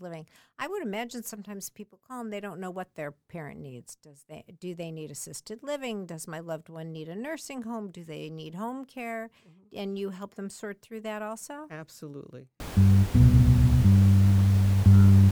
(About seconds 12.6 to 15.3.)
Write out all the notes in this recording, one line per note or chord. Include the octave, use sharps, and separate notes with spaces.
G2
D1 C2 B2
G2
G2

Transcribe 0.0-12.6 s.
living. I would imagine sometimes people call and they don't know what their parent needs. Does they do they need assisted living? Does my loved one need a nursing home? Do they need home care? Mm-hmm. And you help them sort through that also. Absolutely,